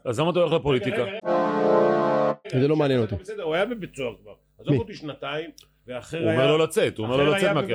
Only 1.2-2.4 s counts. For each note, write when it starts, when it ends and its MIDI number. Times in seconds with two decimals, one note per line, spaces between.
1.24 2.31 50
1.24 2.31 53
1.24 2.31 56
1.24 2.31 57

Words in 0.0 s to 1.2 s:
אז למה אתה הולך לפוליטיקה?